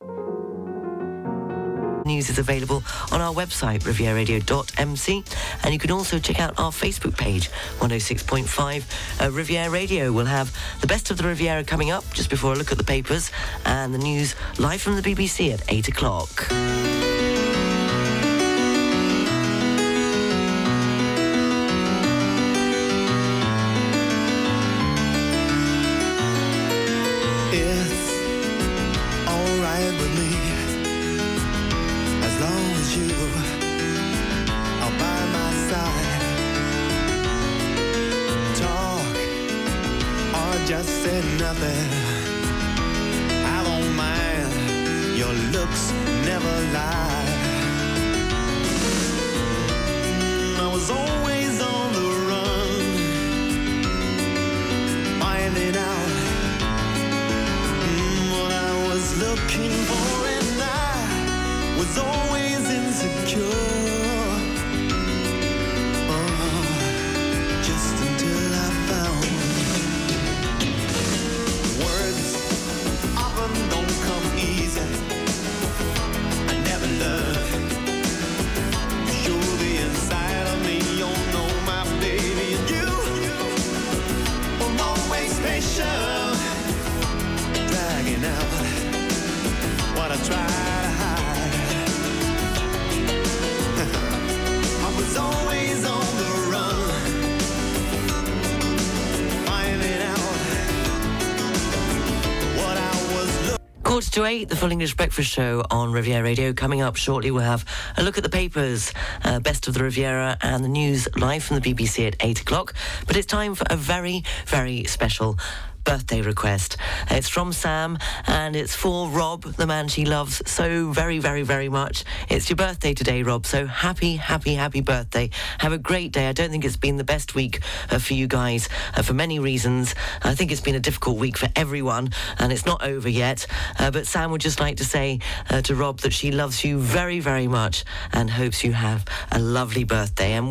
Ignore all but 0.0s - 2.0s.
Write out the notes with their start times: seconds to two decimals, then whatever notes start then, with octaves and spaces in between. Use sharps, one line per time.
0.01 F#2 C5
0.08 A#4
0.17 G#4 C5
0.26 F3 G#3 F#4 A#4
0.51 F#2
0.67 F#4
0.75 F3 G#3
0.83 F4
1.00 F2 F#4
1.25 C3 F#3 A#3
1.49 F2 F#4
1.65 F#4
1.74 C3 F#3 A#3
1.82 F4 G#4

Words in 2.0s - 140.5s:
news is available on our website, rivieradio.mc, and you can also check out our Facebook page, 106.5 uh, Riviera Radio. We'll have the best of the Riviera coming up just before a look at the papers and the news live from the BBC at 8 o'clock. The Full English Breakfast Show on Riviera Radio. Coming up shortly, we'll have a look at the papers, uh, best of the Riviera, and the news live from the BBC at eight o'clock. But it's time for a very, very special birthday request. It's from Sam, and it's for Rob, the man she loves so very, very, very much. It's your birthday today, Rob. So happy, happy, happy birthday. Have a great day. I don't think it's been the best week uh, for you guys uh, for many reasons. I think it's been a difficult week for everyone, and it's not over yet. Uh, but Sam would just like to say uh, to Rob that she loves you very, very much and hopes you have a lovely birthday. And